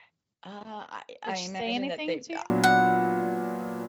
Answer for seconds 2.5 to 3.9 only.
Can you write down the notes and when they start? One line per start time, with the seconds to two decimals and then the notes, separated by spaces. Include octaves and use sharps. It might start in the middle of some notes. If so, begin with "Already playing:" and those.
Already playing: A#2 F#3 B3 D4
2.64 F#5